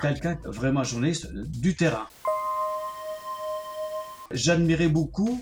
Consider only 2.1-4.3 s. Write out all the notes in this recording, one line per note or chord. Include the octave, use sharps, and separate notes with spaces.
D#5 C6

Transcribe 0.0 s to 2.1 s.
quelqu'un vraiment un journaliste du terrain.